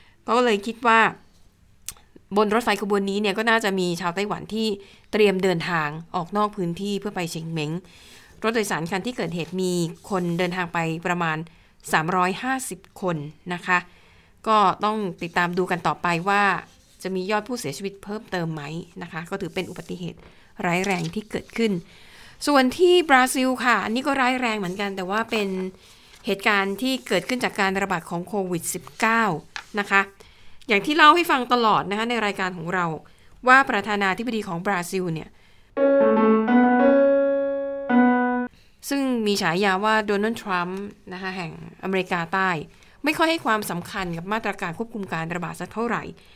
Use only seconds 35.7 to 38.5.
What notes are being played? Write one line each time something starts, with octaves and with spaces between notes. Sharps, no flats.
C#4
A3
A3
B3
B3
C#4
B3